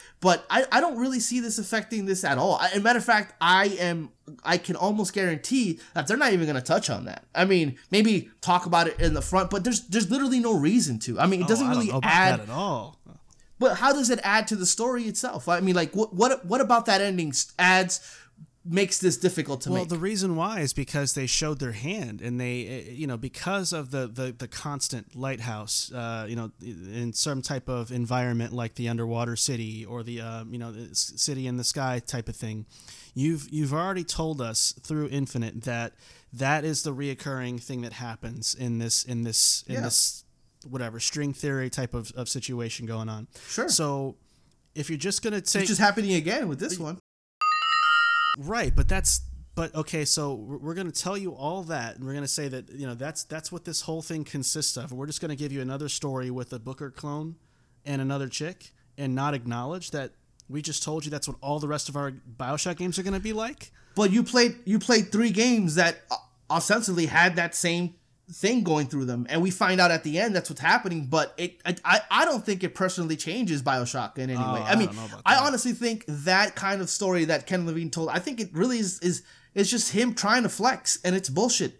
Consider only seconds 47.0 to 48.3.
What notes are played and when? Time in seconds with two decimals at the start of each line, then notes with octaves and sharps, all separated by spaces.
47.41 D#6
47.52 A#6
47.62 E6
47.72 A#6
47.83 F6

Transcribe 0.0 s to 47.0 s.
But I, I don't really see this affecting this at all. I, as a matter of fact, I am I can almost guarantee that they're not even going to touch on that. I mean, maybe talk about it in the front, but there's there's literally no reason to. I mean, it doesn't oh, I don't really add that at all. but how does it add to the story itself? I mean, like what what what about that ending adds makes this difficult to Well, make? Well, the reason why is because they showed their hand, and they, eh, you know, because of the the, the constant lighthouse, uh, you know, in some type of environment like the underwater city or the, uh, you know, the city in the sky type of thing. You've you've already told us through Infinite that that is the reoccurring thing that happens in this in this in Yeah. this whatever string theory type of, of situation going on. Sure. So if you're just gonna take it's just happening again with this one.